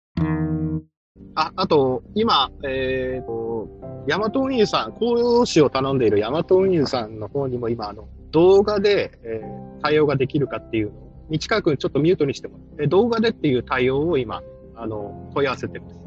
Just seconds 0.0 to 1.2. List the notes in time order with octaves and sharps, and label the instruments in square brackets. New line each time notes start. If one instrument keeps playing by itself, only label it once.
[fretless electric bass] E2 D#3